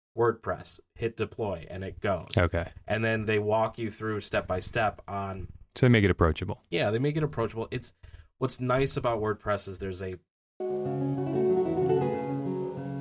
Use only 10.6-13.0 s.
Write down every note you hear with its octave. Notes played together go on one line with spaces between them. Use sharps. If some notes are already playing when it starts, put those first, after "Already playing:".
Already playing: G#3 F#4
D2
C#3
C#4
C#3 F#4
E4
A3 F#4
F#3
F#4
E2 E4
F#4
C#3
F#4 A4
A3 G#4 B4
C#3
C#4
F#3
D2
C#3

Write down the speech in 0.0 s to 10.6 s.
WordPress, hit deploy, and it goes. Okay. And then they walk you through step by step on So they make it approachable. yeah, they make it approachable. It's what's nice about WordPress is there's a